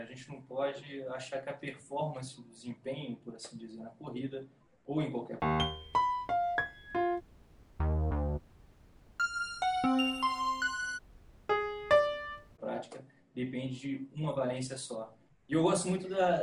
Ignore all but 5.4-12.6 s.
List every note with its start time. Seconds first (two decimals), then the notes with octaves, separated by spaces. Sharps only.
5.42 D#2
5.60 G7
5.95 B5
6.29 F5
6.58 G#6
6.95 F4
7.80 D#2
8.11 D2
9.20 F6
9.62 F#5
9.84 C4
9.99 F7
10.23 C6
10.62 F#6
11.49 G#4
11.91 D5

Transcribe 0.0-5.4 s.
A gente não pode achar que a performance, o desempenho, por assim dizer, na corrida ou em qualquer